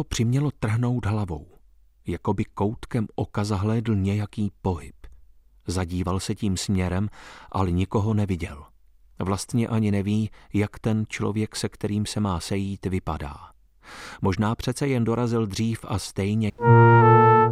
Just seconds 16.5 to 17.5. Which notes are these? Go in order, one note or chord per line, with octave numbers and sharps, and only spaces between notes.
A#2 A#4
A4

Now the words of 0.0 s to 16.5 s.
přimělo trhnout hlavou, jako by koutkem oka zahlédl nějaký pohyb. Zadíval se tím směrem, ale nikoho neviděl. Vlastně ani neví, jak ten člověk, se kterým se má sejít, vypadá. Možná přece jen dorazil dřív a stejně